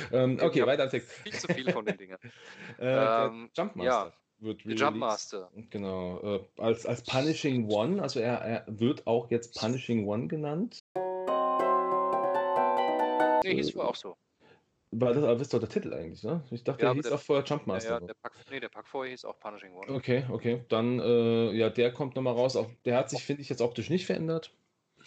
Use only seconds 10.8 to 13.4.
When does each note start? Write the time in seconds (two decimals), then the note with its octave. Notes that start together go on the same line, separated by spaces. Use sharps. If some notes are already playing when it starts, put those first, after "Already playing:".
10.95 F#3
11.27 C4 D#5 F#5
11.59 F#3 C5 E5
11.92 F#3
12.13 E5 G5
12.23 F#3
12.34 F#5 A5
12.56 B3 E5 G5
12.77 G5 B5
12.88 D#4
12.99 F#5 A5
13.20 D#4 F#5 A5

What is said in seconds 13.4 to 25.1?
Nee, hieß äh, wohl auch so. War das, aber ist doch der Titel eigentlich, ne? Ich dachte, ja, der hieß der, auch vorher Jumpmaster. Ja, der Pack, nee, der Pack vorher hieß auch Punishing One. Okay, okay. Dann, äh, ja, der kommt nochmal raus. Auch, der hat sich, finde ich, jetzt optisch nicht verändert.